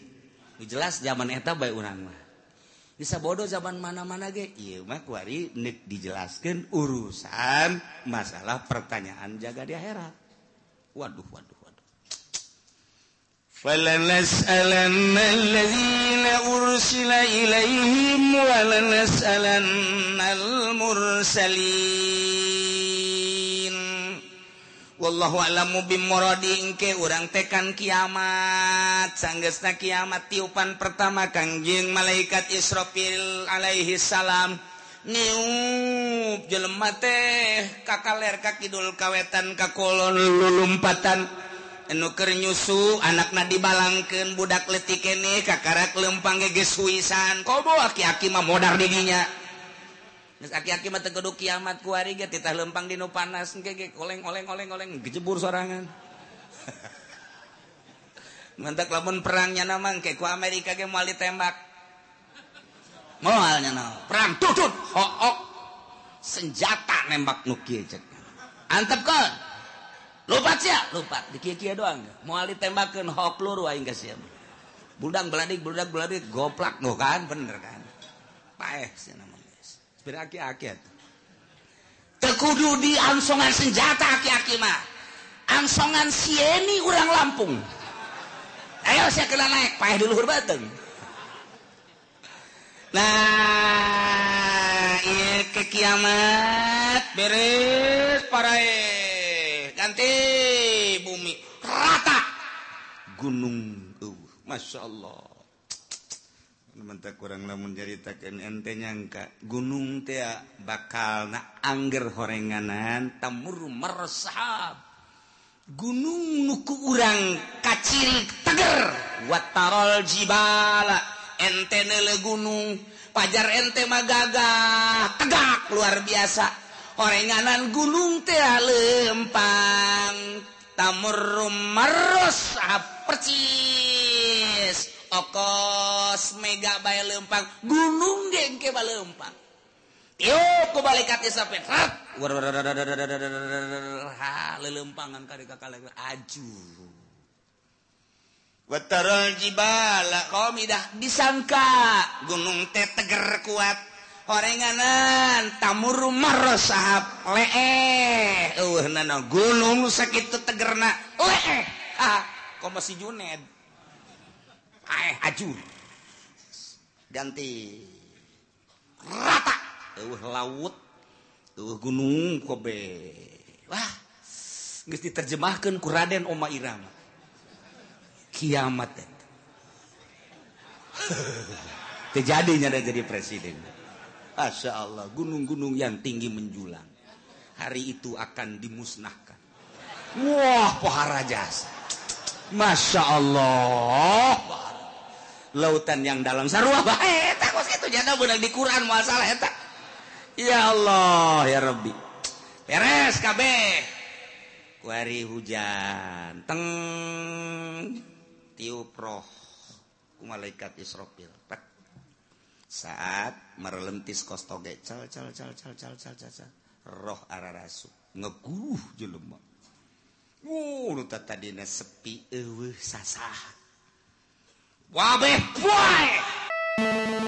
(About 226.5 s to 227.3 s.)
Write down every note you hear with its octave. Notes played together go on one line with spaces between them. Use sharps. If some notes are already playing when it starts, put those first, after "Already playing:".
Already playing: E5
A3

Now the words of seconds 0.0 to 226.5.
jelas zaman eta baik orang mah. bisa bodoh zaman mana-mana ge? Kuari nik dijelaskan urusan masalah pertanyaan jaga di akhirat. Waduh waduh waduh. فلنسألن الذين أرسل إليهم ولنسألن المرسلين wallahlam mubimrodingke urang tekan kiamat. Sanggesna kiamat tiupan pertama kangjing malaikat Isrofil Alaihi salam. Niup jelema teh kakaler kakidul kawetan kakolon lulumpatan. Anu keur nyusu anakna dibalangkeun budak letik keneh kakarak lempang geus huisan kobo aki-aki mah modar didinya aki-aki mah tegeduk kiamat kuari ge titah lempang dino panas ge oleng oleng oleng oleng gejebur sorangan. Mantak lamun perangnya nama ke ku Amerika ge moal ditembak. Moalnya na perang tutut hook senjata nembak nu kieu cek. Antep kan lupa sia? Lupa di kieu doang. Moal ditembakeun hook lur aing geus budang beladik budak beladik goplak nu kan bener kan? Paeh sia nama tekudu di ansongan senjata aki-aki mah. Ansongan sieni ulang Lampung. Ayo saya kena naik payah di luhur bateng. Nah iya ke kiamat beres para ganti bumi rata. Gunung uh, Masya Allah menta kurang lamun ceritakan ente nyangka gunung tea bakal na angger horenganan tamur meresap gunung nuku urang kaciri teger. Watarol jibala ente nele gunung pajar ente magaga tegak luar biasa. Horenganan gunung tea lempang tamur meresap percis okos mega bay lempang gunung geng ke lempang yo ku balikat isapin rat ha lelempangan kari kakak aju Watarol jibala komidah disangka gunung teh teger kuat horenganan tamur rumah sahab leeh uh nana gunung sakit tegerna leeh ah kok masih Juned hajur ganti rata. Uh, laut uh, gunung kobe. Wah geus diterjemahkeun ku Raden Oma Irama. Kiamat teh jadinya ada jadi presiden. Masya Allah gunung-gunung yang tinggi menjulang. Hari itu akan dimusnahkan. Wah pohara jasa Masya Allah. lautan yang dalam sarua. Bae eh, eta kos kitu jana beunang di Quran masalah eta. Ya Allah ya Rabbi. Beres kabeh kuari hujan. Teng. Tiup roh. Ku malaikat Israfil. Saat merelentis kostoge. Cal cal cal cal cal cal cal, cal. roh ararasu ngeguh jelema Oh, uh, nu tadi sepi, eueuh sasah. Wabeh واضح